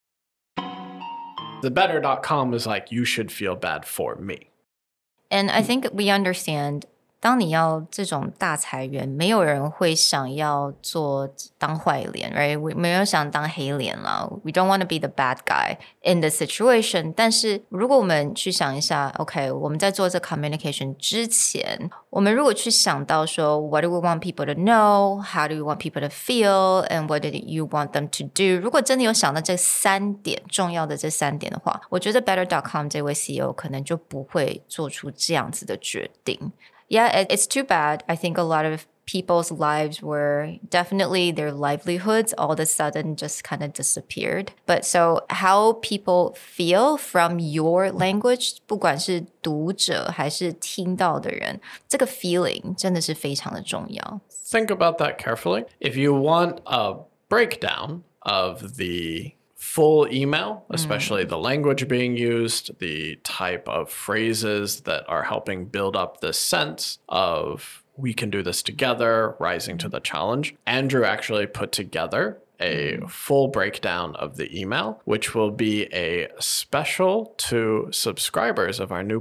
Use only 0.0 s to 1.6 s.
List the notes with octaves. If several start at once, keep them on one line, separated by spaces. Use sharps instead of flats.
F#3 B3 C#4 F#5 B5 C6
A5 A#5
A2 D#3 E3 C6